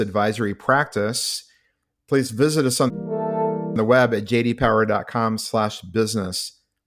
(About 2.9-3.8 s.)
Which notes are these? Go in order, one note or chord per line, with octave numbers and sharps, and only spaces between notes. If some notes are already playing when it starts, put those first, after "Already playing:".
Already playing: E3 G3 A#3
A3 A4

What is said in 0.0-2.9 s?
Advisory practice, please visit us on